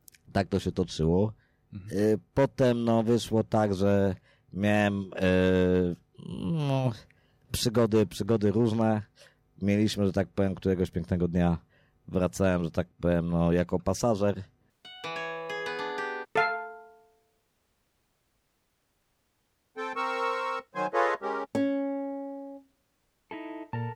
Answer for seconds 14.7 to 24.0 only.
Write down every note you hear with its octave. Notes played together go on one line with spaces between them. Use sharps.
F#5
E3
C#5
G#4
B3
D4
G4
A4 F5
C4 A4 G5
C4 A#4 C#6 E6
D#3 F#3 C5 G#5
F4 G#4 A4 B4 C#5 D#5
G#3 C#4 G4 A#4
C#4
D#4 E4 A4
A#2 A4 A#4 A5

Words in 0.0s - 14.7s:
tak to się toczyło. E, potem, no, wyszło tak, że miałem, e, no, przygody, przygody różne. Mieliśmy, że tak powiem, któregoś pięknego dnia wracałem, że tak powiem, no, jako pasażer.